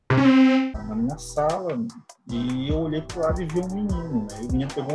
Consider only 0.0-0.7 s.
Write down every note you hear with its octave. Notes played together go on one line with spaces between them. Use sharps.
C3
C#4
C4